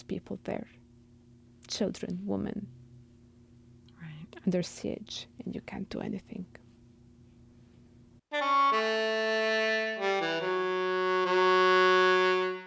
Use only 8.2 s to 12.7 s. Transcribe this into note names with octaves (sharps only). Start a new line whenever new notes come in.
D4
C#4
A3
G3
E3
F#3
F#3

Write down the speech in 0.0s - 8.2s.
people there children women Right. under siege and you can't do anything.